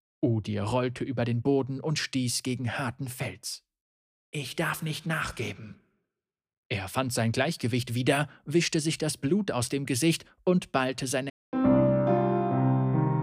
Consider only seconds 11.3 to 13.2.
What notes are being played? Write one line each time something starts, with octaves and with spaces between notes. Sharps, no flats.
C4
C2 D4
G3 F4
C3
D#3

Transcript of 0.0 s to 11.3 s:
Udir rollte über den Boden und stieß gegen harten Fels. Ich darf nicht nachgeben. Er fand sein Gleichgewicht wieder, wischte sich das Blut aus dem Gesicht und ballte seine